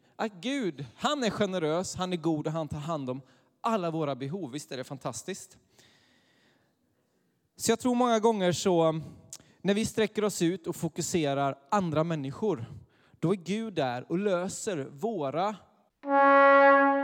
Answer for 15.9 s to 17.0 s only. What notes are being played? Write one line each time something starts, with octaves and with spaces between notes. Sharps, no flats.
C#4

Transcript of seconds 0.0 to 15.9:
att Gud, han är generös, han är god och han tar hand om alla våra behov. Visst är det fantastiskt? Så jag tror många gånger så, när vi sträcker oss ut och fokuserar andra människor, då är Gud där och löser våra